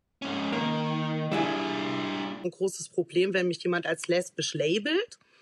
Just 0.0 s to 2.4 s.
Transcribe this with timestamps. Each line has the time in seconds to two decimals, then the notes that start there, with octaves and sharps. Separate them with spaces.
0.22 G#2 C#4
0.53 D#3 A#3
1.32 G3 D4 E4 F4 G#4